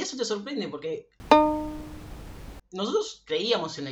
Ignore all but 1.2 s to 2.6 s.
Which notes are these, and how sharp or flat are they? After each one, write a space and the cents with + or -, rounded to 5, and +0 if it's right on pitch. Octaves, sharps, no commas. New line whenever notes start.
D#4 -35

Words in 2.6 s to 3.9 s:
nosotros creíamos en la